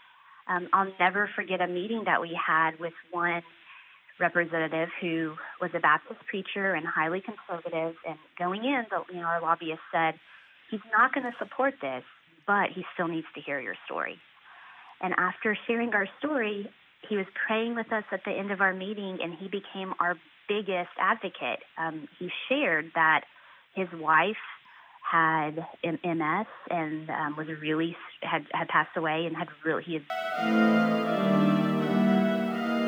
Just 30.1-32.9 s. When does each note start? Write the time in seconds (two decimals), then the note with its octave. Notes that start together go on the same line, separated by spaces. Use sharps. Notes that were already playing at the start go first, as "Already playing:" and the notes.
Already playing: E5 F#5
30.35 E3 A3 C4 E4 D#5 F5
31.08 D#3 G3 A#3 D4 D5 E5
31.79 E3 G3 A#3 E5 F#5
32.51 E3 G3 A#3 D#5 F5